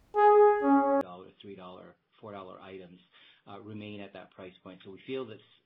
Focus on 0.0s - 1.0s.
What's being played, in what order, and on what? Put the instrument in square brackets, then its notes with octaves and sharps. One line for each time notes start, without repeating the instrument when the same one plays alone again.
[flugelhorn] G#4
C#4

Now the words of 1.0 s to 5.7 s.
$3, $4 items uh, remain at that price point. So we feel this